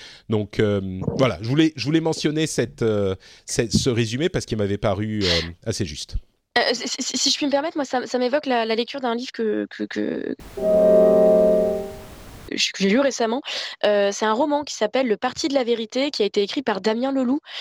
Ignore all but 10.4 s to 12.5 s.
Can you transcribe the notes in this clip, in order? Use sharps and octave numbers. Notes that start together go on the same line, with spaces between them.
F#3 G3 A3 C4 G4 D#5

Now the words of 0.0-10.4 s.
Donc euh, voilà, je voulais, je voulais mentionner cette, euh, ce résumé parce qu'il m'avait paru euh, assez juste. Euh, si, je puis me permettre, moi, ça, m'évoque la, lecture d'un livre que, que,